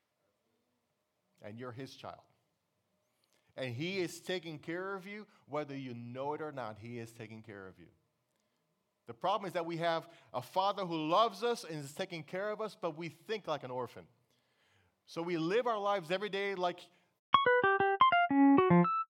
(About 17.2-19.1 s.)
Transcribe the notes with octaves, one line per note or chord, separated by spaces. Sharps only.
C#6
B4
G4
G4
C6
F5
C#4
F#4
F3
E6